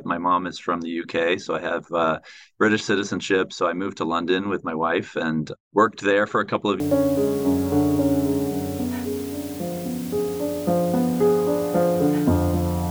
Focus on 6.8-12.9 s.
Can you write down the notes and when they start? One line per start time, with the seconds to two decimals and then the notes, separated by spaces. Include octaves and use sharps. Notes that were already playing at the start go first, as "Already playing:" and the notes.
Already playing: F#2 D3
6.91 C#4
7.17 G#3
7.44 F#2
7.72 D3
7.99 C#4
8.26 G#3
8.51 F#2
8.79 B3
9.05 G#4
9.32 D4
9.60 F3
9.85 B3
10.12 G#4
10.40 D4
10.67 F3
10.94 B3
11.20 G#4
11.47 D4
11.74 F3
12.00 D3
12.27 F2
12.54 F3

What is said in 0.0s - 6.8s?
My mom is from the UK, so I have uh, British citizenship. So I moved to London with my wife and worked there for a couple of